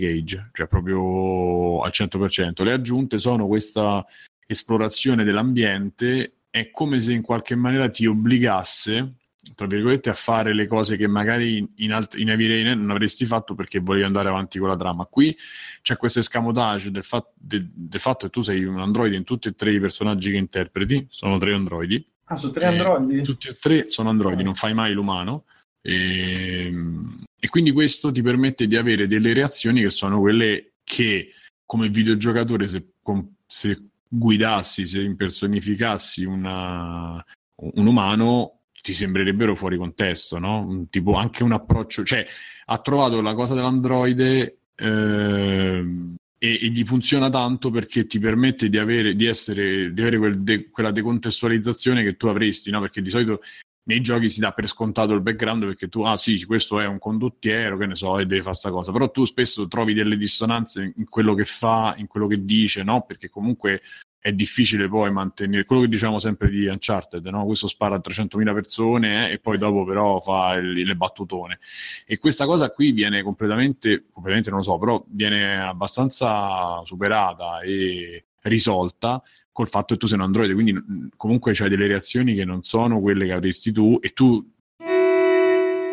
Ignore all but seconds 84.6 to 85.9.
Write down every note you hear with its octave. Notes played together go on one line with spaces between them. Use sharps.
E4 F#4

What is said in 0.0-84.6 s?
Cage, cioè proprio al 100%. Le aggiunte sono questa esplorazione dell'ambiente, è come se in qualche maniera ti obbligasse, tra virgolette, a fare le cose che magari in, alt- in Heavy Rain non avresti fatto perché volevi andare avanti con la trama. Qui c'è questo escamotage del, fat- del- del fatto che tu sei un androide in tutti e tre i personaggi che interpreti, sono tre androidi, Ah, su tre Eh, androidi? tutti e tre sono androidi, non fai mai l'umano. E, e quindi questo ti permette di avere delle reazioni che sono quelle che, come videogiocatore, se, se guidassi, se impersonificassi una- un umano, ti sembrerebbero fuori contesto, no? Tipo anche un approccio, cioè ha trovato la cosa dell'androide ehm, e, e gli funziona tanto perché ti permette di avere, di essere, di avere quel de- quella decontestualizzazione che tu avresti, no? Perché di solito nei giochi si dà per scontato il background perché tu, ah sì, questo è un condottiero, che ne so, e deve fare sta cosa, però tu spesso trovi delle dissonanze in quello che fa, in quello che dice, no? Perché comunque è difficile poi mantenere quello che diciamo sempre di Uncharted, no? questo spara a 300.000 persone eh, e poi dopo però fa il, le battutone. E questa cosa qui viene completamente, completamente non lo so, però viene abbastanza superata e risolta col fatto che tu sei un Android, quindi comunque c'hai delle reazioni che non sono quelle che avresti tu e tu